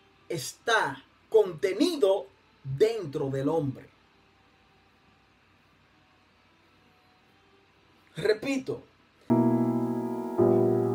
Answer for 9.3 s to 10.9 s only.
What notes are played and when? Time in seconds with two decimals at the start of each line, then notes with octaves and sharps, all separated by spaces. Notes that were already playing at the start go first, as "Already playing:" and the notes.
Already playing: B1 B2 A#3 E4
10.38 A#1 A#2 G3 B3